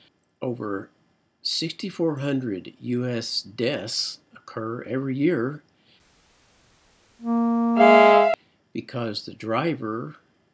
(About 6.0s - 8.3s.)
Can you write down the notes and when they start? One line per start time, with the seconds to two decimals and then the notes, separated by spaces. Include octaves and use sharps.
7.22 A#3
7.77 G#3 E5 F5